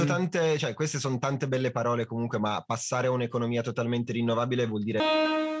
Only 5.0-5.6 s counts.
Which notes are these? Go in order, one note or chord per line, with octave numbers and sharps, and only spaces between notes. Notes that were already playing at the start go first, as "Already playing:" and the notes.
Already playing: D#4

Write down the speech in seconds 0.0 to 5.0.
tante, cioè queste sono tante belle parole comunque, ma passare a un'economia totalmente rinnovabile vuol dire